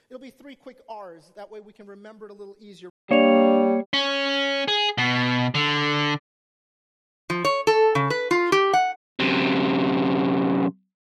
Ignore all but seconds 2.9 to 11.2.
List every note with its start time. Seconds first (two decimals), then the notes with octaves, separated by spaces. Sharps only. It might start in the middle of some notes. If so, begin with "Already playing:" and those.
3.11 G3 A#3 D4 C#5 D5 F7
3.93 C#4
4.68 G#4
4.98 B2
5.55 D3
7.30 F3
7.45 C#5
7.67 A4
7.95 C#3
8.10 B4
8.31 F4
8.52 G4
8.73 F#5
9.20 F#2 C3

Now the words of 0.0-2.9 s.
It'll be three quick R's. That way we can remember it a little easier.